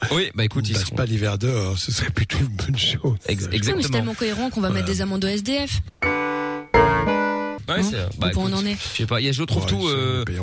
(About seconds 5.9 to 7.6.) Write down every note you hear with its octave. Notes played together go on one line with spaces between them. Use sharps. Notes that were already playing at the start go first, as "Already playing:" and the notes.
D3 G4 B4 C#7
A1 D2 A2 C#3 A#4 C7
G#3 D4 B4